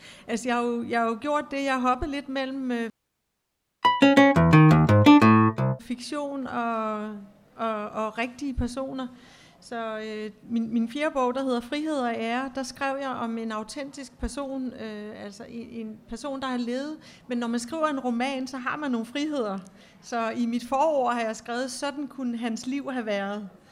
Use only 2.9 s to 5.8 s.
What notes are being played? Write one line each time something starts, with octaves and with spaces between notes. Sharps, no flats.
B5
C#4
C#4
E2
D#3
D#2
G#2
D4
A2
C2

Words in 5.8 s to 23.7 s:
fiktion og, og, og rigtige personer. Så øh, min, min fjerde bog, der hedder Frihed og ære, der skrev jeg om en autentisk person, øh, altså en, en person, der har levet. Men når man skriver en roman, så har man nogle friheder. Så i mit forord har jeg skrevet, sådan kunne hans liv have været.